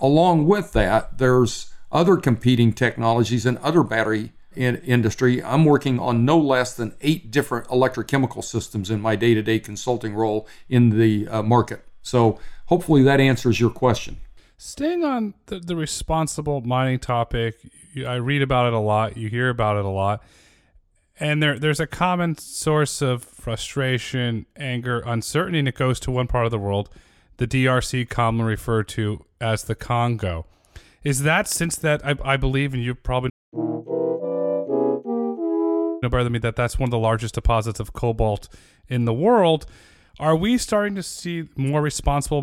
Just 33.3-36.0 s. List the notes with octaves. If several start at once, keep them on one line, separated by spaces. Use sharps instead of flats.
A#2 D#3 E4
C3 F3 E4 G4 A#4 B4
F3 C#4 B4 D5
C3 B3 C#4 E4 G4 G#4
A#3 G4
E4 G#4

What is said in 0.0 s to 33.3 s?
along with that, there's other competing technologies and other battery in industry, I'm working on no less than eight different electrochemical systems in my day to day consulting role in the uh, market. So hopefully that answers your question. Staying on the, the responsible mining topic, I read about it a lot, you hear about it a lot. And there, there's a common source of frustration, anger, uncertainty, and it goes to one part of the world, the DRC, commonly referred to as the Congo. Is that since that I, I believe, and you probably